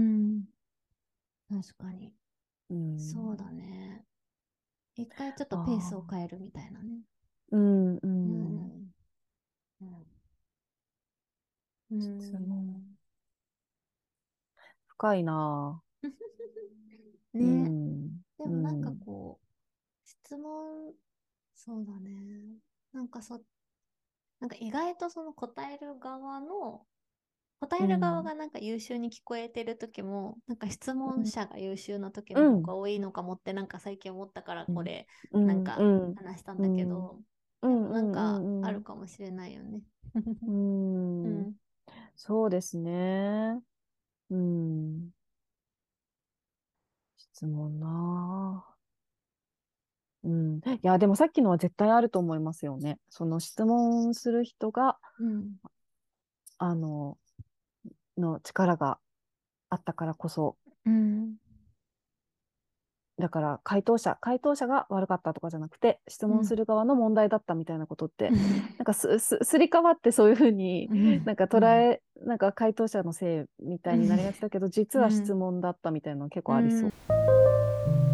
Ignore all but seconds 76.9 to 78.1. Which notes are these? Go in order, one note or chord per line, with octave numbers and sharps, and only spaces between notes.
A1 A2 D#5
C5
D5
C2 C3 D#3